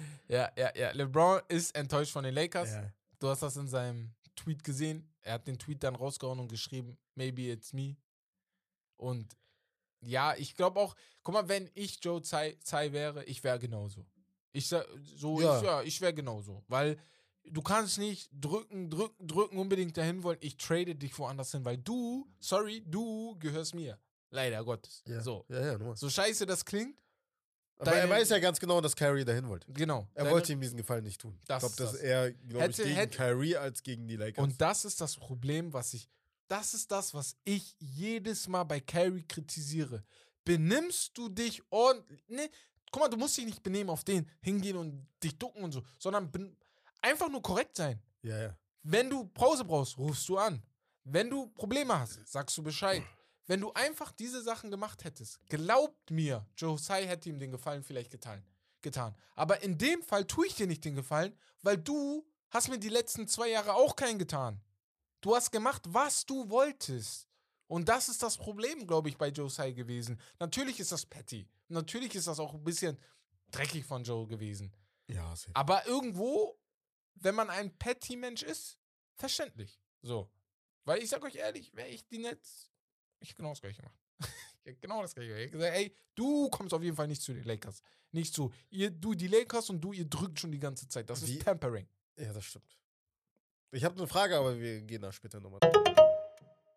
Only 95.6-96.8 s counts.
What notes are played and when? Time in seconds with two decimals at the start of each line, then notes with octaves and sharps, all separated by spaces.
95.63 E3
95.74 G#4
95.86 F4
95.98 D#4